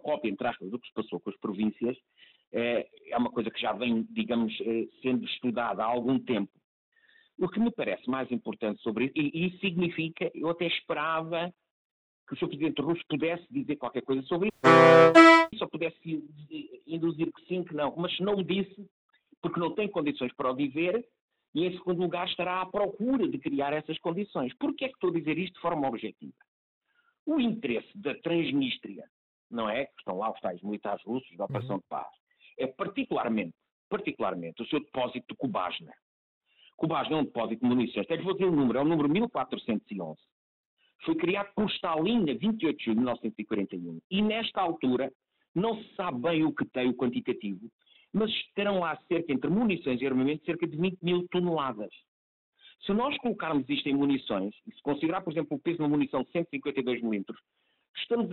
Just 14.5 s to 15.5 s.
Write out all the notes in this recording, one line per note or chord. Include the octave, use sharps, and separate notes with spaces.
C3 E3
E4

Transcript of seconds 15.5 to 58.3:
isso, ou pudesse induzir que sim, que não. Mas não o disse, porque não tem condições para o dizer, e em segundo lugar estará à procura de criar essas condições. Por que é que estou a dizer isto de forma objetiva? O interesse da Transnistria, não é? Que estão lá os tais militares russos da Operação uhum. de Paz, é particularmente, particularmente o seu depósito de Kubasna. Kubasna é um depósito de munições, até lhe vou dizer o número, é o número 1411 foi criado por Stalin a 28 de julho de 1941 e nesta altura não se sabe bem o que tem o quantitativo, mas estarão lá cerca, entre munições e armamento, cerca de 20 mil toneladas. Se nós colocarmos isto em munições, e se considerar, por exemplo, o peso de uma munição de 152 milímetros, estamos